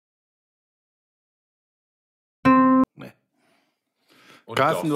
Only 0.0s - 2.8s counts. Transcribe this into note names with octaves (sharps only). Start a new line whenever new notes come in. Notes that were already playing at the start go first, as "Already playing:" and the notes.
C4